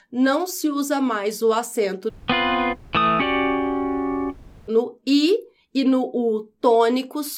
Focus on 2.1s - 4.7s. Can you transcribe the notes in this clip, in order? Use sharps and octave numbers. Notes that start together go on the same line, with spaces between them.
B3 C4 F4 B4
E3 A3 D#6
C#4 F#4 G4 D5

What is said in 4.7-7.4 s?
no i e no U tônicos